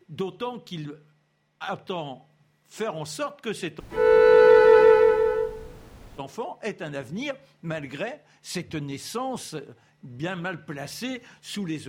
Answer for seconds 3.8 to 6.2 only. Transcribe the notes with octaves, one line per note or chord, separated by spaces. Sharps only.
A4 B4